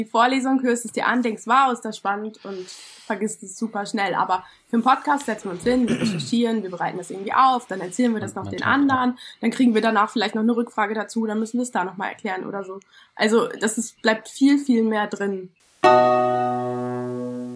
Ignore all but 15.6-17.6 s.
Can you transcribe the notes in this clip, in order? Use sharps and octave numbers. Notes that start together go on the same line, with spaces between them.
B2 F#4 D#5 A5 D#6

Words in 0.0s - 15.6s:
die Vorlesung, hörst es dir an, denkst, wow, ist das spannend und vergisst es super schnell. Aber für einen Podcast setzen wir uns hin, wir recherchieren, wir bereiten das irgendwie auf, dann erzählen wir das noch den anderen, dann kriegen wir danach vielleicht noch eine Rückfrage dazu, dann müssen wir es da nochmal erklären oder so. Also das ist, bleibt viel, viel mehr drin